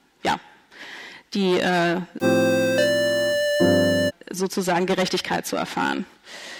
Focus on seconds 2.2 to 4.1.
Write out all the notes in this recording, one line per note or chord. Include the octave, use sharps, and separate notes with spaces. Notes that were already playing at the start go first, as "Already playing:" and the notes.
Already playing: A2 F3 C4 G4 C5
D5
G2 F3 C4 F4